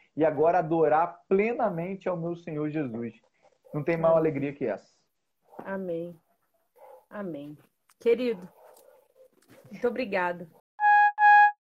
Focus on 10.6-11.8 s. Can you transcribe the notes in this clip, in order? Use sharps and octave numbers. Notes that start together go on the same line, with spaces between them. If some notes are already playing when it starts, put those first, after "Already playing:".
G#5
G#5